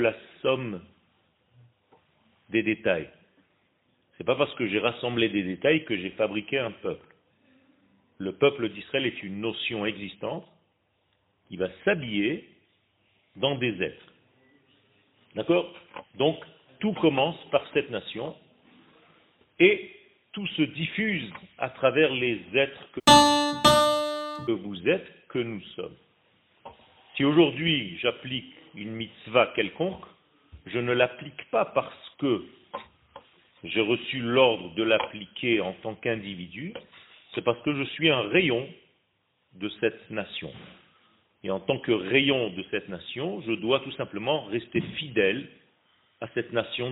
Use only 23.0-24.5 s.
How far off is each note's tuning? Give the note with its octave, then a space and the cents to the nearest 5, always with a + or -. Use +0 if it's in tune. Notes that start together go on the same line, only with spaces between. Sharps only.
D4 -10
D4 +30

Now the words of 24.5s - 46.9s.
vous êtes, que nous sommes. Si aujourd'hui j'applique une mitzvah quelconque, je ne l'applique pas parce que j'ai reçu l'ordre de l'appliquer en tant qu'individu, c'est parce que je suis un rayon de cette nation. Et en tant que rayon de cette nation, je dois tout simplement rester fidèle à cette nation